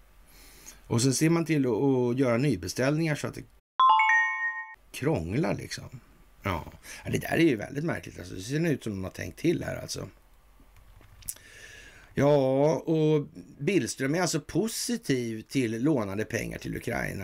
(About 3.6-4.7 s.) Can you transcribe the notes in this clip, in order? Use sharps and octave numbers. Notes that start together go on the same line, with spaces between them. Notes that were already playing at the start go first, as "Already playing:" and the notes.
C6
A5
C#7
A#6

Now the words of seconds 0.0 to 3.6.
Och sen ser man till att göra nybeställningar så att det